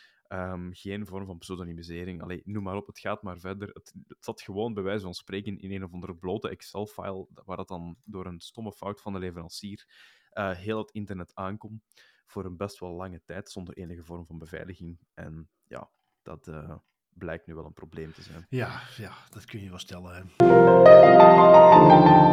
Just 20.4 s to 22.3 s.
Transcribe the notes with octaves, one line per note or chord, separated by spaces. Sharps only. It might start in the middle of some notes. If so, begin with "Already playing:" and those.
Already playing: C2 C3 F3 F4
A#4
C5
D#5
C2 C3 F3 F5
A5
C6
A#5
D#2 D3 F3 A5
G5
A5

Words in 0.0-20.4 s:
Um, geen vorm van pseudonymisering. Allee, noem maar op, het gaat maar verder. Het, zat gewoon bij wijze van spreken in een of andere blote Excel-file, waar dat dan door een stomme fout van de leverancier uh, heel het internet aankomt voor een best wel lange tijd, zonder enige vorm van beveiliging. En ja, dat... Uh, blijkt nu wel een probleem te zijn. Ja, ja dat kun je wel stellen.